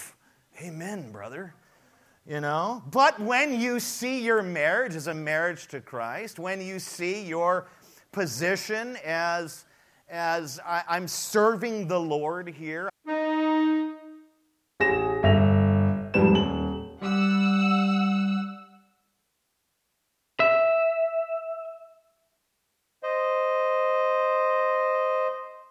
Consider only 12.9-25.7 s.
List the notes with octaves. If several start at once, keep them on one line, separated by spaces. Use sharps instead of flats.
D#4
A1 G#4 A#6 E7
G1 E5 A#6 F7
F2 G#2 G3 B4 E7
D#1 F#7
G3 F#5 E6
E5
C5 D#5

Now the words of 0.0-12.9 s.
Amen, brother. you know? But when you see your marriage as a marriage to Christ, when you see your position as as I, am serving the Lord here.